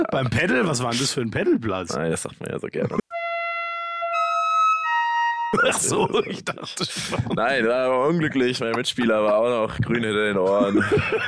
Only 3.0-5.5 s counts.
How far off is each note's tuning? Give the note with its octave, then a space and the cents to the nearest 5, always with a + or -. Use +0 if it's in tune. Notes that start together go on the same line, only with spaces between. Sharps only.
F5 -45
E6 -40
A#5 +15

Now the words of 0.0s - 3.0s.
Ja. Beim Pedal? Was war denn das für ein Pedalplatz? Nein, das sagt man ja so gerne.